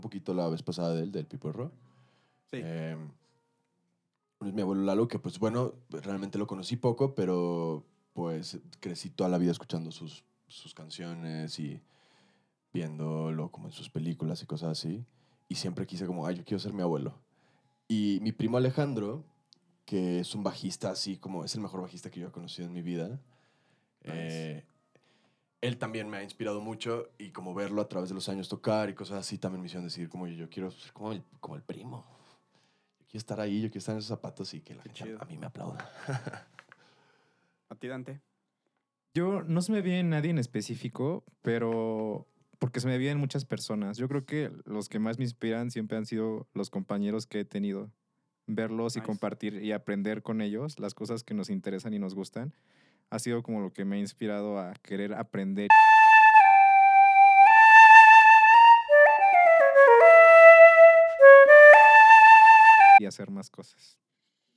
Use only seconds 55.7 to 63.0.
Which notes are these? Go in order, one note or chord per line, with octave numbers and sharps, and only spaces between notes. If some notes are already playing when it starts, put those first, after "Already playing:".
Already playing: A5
A5
G5
A5
A#5
D5
A5
G5
F5
E5
C#5
C#5
A#4
E5
C#5
D5
A5
G5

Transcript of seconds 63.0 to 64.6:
y hacer más cosas.